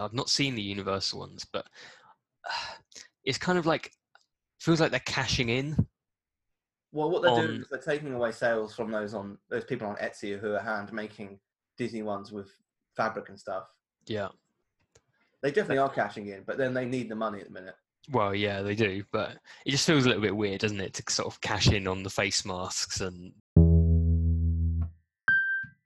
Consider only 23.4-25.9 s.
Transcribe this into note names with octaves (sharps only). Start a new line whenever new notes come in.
E2
G6